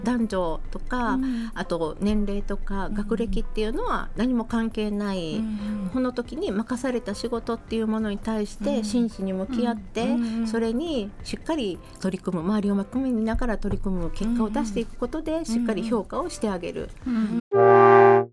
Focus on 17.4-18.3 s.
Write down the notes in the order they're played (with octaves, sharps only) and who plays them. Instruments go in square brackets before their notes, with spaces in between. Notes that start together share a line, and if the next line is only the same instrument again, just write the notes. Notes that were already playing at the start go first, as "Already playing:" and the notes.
[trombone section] A#2 G4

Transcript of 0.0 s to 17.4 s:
男女とか、うん。あと年齢とか学歴っていうのは何も関係ない、この時に任された仕事っていうものに対しうん。て真摯に向き合って、うん。それにしっかり取り組む周りを巻き込みながら取り組む結果を出していくことでしっかり評価をしてあげる。うん。